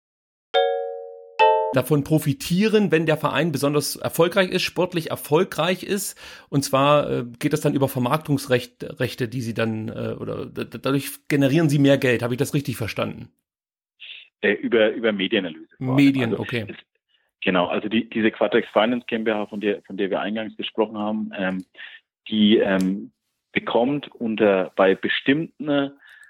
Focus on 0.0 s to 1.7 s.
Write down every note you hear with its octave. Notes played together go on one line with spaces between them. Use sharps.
A#4 C#5 F#5
A4 C5 D#5 A5